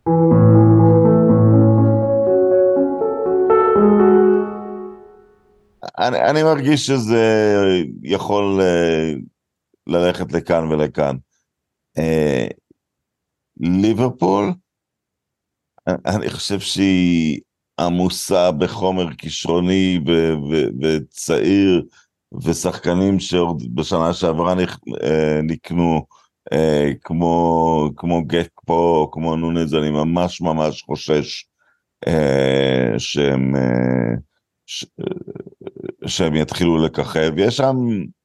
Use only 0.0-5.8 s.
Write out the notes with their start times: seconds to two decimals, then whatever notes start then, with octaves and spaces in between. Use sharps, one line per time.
0.06 E3
0.31 A2
0.55 E3
0.79 E3
1.05 A3
1.29 A2
1.53 C#4
1.78 C#4
2.02 C#5
2.27 F#4
2.51 C#5
2.76 C#4
3.01 A4
3.26 F#4
3.50 A4
3.76 G#3
4.00 F#4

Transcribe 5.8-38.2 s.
אני, אני מרגיש שזה יכול אה, ללכת לכאן ולכאן. אה, ליברפול, אני חושב שהיא עמוסה בחומר כישרוני ו- ו- וצעיר, ושחקנים שבשנה שעברה נכ- אה, נקנו, אה, כמו, כמו גקפו, כמו נונז, אני ממש ממש חושש אה, שהם, אה, שהם יתחילו לככב. יש שם,